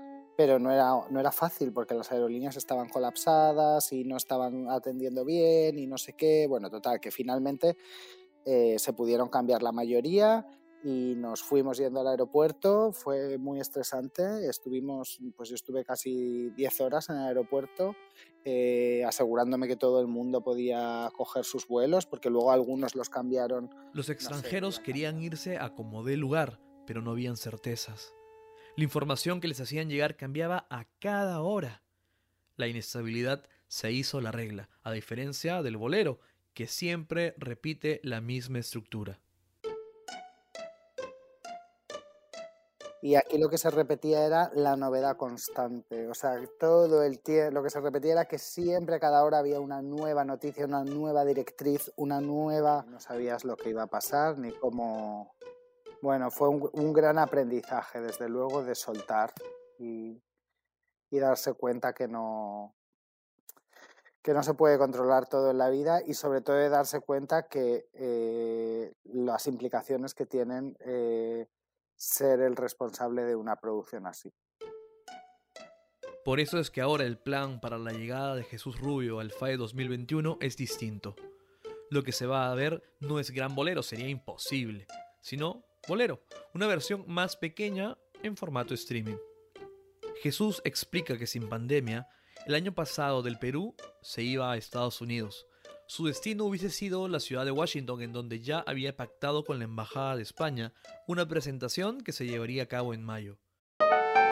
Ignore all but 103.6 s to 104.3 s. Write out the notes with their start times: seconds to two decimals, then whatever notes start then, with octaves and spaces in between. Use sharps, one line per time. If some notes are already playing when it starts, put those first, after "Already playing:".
103.80 D#5
103.91 A4 F#5
104.15 G5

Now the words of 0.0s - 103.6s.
Pero no era, no era fácil porque las aerolíneas estaban colapsadas y no estaban atendiendo bien y no sé qué. Bueno, total, que finalmente eh, se pudieron cambiar la mayoría y nos fuimos yendo al aeropuerto. Fue muy estresante. Estuvimos, pues yo estuve casi 10 horas en el aeropuerto eh, asegurándome que todo el mundo podía coger sus vuelos porque luego algunos los cambiaron. Los extranjeros querían irse a como de lugar, pero no habían certezas. La información que les hacían llegar cambiaba a cada hora. La inestabilidad se hizo la regla, a diferencia del bolero, que siempre repite la misma estructura. Y aquí lo que se repetía era la novedad constante. O sea, todo el tiempo lo que se repetía era que siempre cada hora había una nueva noticia, una nueva directriz, una nueva... No sabías lo que iba a pasar ni cómo... Bueno, fue un, gran aprendizaje, desde luego, de soltar y darse cuenta que no, que no se puede controlar todo en la vida y sobre todo de darse cuenta que eh, las implicaciones que tienen eh, ser el responsable de una producción así. Por eso es que ahora el plan para la llegada de Jesús Rubio al FAE 2021 es distinto. Lo que se va a ver no es Gran Bolero, sería imposible, sino Bolero, una versión más pequeña en formato streaming. Jesús explica que sin pandemia, el año pasado del Perú se iba a Estados Unidos. Su destino hubiese sido la ciudad de Washington, en donde ya había pactado con la Embajada de España una presentación que se llevaría a cabo en mayo.